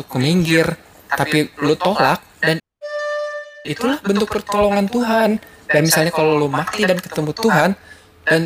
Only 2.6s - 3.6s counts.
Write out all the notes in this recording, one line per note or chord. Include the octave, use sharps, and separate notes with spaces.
D5